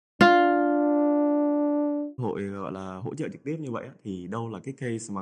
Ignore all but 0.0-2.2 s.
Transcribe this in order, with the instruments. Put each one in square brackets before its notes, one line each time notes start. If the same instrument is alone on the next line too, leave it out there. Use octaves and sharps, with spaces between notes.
[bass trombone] D4 [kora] F4 F5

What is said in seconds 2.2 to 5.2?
hội gọi là hỗ trợ trực tiếp như vậy thì đâu là cái case mà